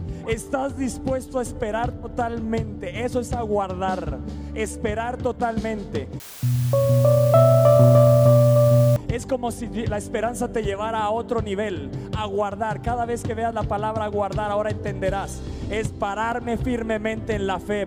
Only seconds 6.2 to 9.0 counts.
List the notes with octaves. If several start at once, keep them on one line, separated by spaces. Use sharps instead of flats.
B2
C#5
B2
D5
B2 E5
D5
B2
D5
B2 D5
D5
B2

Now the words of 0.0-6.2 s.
Estás dispuesto a esperar totalmente. Eso es aguardar. Esperar totalmente.